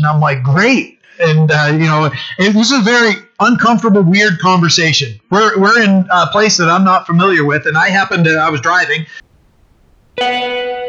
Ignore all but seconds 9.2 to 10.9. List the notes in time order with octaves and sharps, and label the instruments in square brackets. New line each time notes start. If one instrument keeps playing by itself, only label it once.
[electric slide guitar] B4 F#5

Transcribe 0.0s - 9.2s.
And I'm like, great. And, uh, you know, it was a very uncomfortable, weird conversation. We're, we're in a place that I'm not familiar with. And I happened to, I was driving.